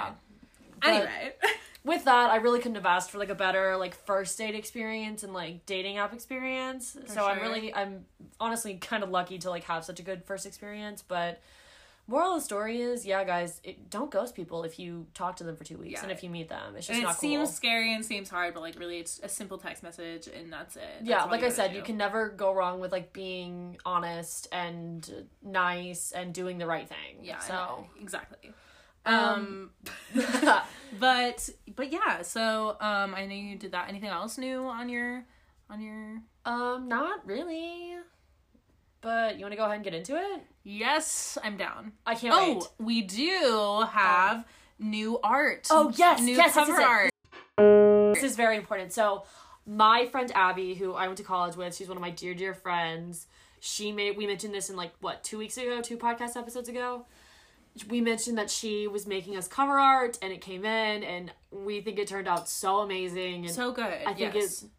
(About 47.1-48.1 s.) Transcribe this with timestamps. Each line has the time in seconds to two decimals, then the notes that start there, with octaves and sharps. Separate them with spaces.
47.58 G#3